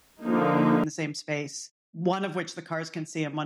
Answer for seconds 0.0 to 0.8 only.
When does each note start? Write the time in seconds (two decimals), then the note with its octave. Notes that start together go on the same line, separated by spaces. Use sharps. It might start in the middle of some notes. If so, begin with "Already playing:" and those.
0.23 D3 F3 A#3 D#4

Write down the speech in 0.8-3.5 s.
the same space, one of which the cars can see and one